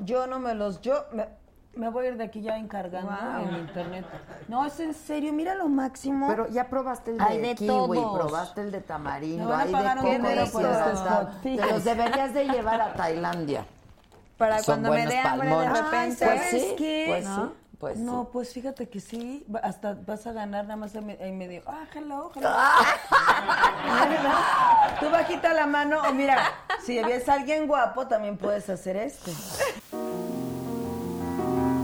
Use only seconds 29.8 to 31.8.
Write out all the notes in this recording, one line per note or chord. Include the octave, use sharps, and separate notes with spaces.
A#3 D#4 F#4
F3
C3
F2
A#3
F2
F3
F2
C3 D#4 F#4
F2